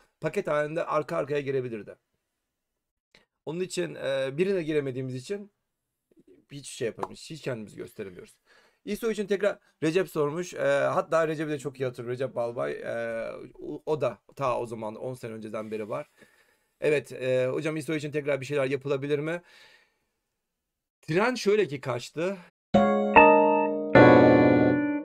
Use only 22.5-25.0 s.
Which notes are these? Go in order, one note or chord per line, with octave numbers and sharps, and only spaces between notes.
G#3 C#5 F5 F#5
D4 A#4 D#5 A5 A#5
F2 G#2 B2 D4 D#4 B4 C#5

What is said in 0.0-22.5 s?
paket halinde arka arkaya girebilirdi. Onun için e, birine giremediğimiz için hiç şey yapamayız. Hiç kendimizi gösteremiyoruz. ISO için tekrar Recep sormuş. E, hatta Recep'i de çok iyi hatırlıyorum. Recep Balbay. E, o da ta o zaman 10 sene önceden beri var. Evet e, hocam ISO için tekrar bir şeyler yapılabilir mi? Tren şöyle ki kaçtı.